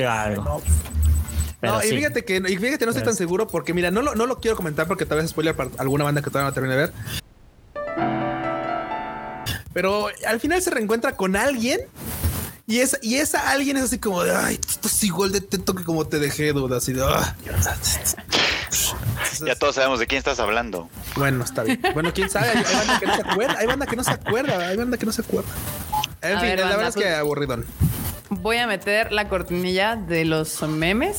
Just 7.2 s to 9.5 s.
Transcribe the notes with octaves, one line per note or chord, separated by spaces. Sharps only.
D5
E5
D2 C3 E3 F5
D5
E5
E5
F5
A5